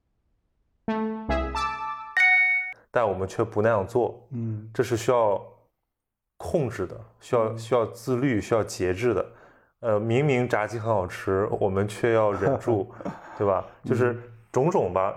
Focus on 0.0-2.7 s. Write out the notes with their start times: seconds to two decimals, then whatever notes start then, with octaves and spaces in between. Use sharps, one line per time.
0.88 A3
1.28 C2 G#4 E5
1.55 A5 D6 E6
2.17 F#5 A#6 C#7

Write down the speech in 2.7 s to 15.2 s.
但我们却不那样做，嗯，这是需要控制的，需要需要自律，需要节制的。呃，明明炸鸡很好吃，我们却要忍住，对吧？就是种种吧。